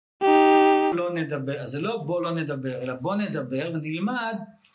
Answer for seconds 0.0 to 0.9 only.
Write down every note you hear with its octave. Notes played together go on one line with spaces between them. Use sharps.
D#4 G4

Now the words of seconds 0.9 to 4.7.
לא נדבר, אז זה לא בוא לא נדבר, אלא בוא נדבר ונלמד